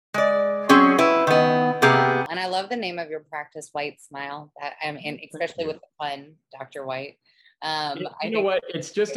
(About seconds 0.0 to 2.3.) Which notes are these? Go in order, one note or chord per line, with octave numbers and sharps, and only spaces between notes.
G#3 D5
F#3 C4 C#4 G#4
E4 B4
D#3 B3
C3 A#3 B3 G4 G#4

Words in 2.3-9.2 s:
And i love the name of your practice white smile that i'm mean especially with the pun dr Whyte. Um you, you know what? It's just